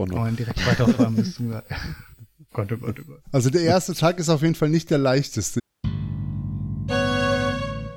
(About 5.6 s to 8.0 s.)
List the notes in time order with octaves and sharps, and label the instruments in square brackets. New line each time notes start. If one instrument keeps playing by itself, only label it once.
[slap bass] A1 D3 G3 [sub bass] G2
[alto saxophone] B3 [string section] C#5